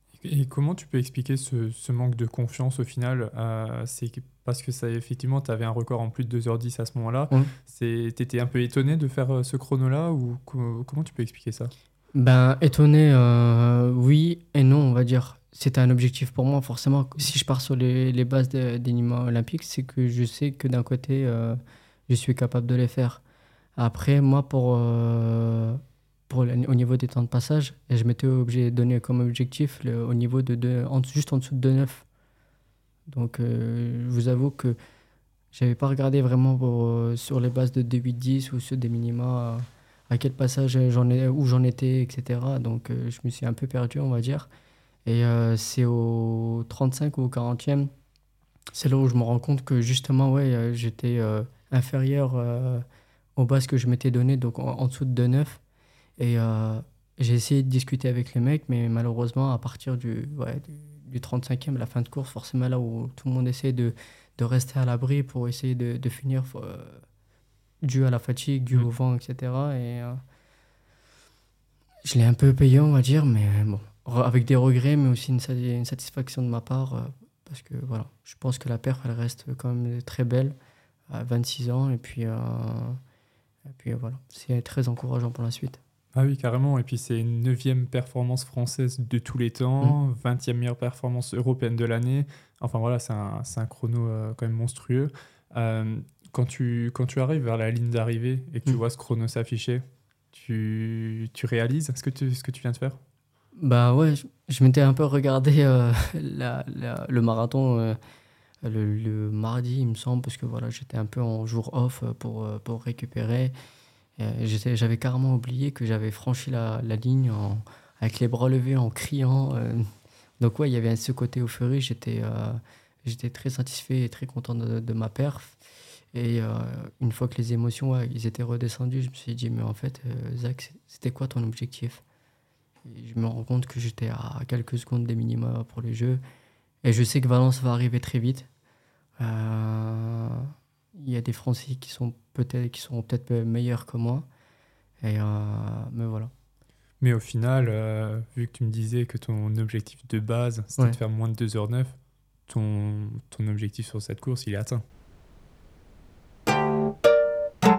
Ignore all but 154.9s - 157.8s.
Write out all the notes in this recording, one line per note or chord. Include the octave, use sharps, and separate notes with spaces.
D2 G4
A#4 D5
F#3 G#3 A4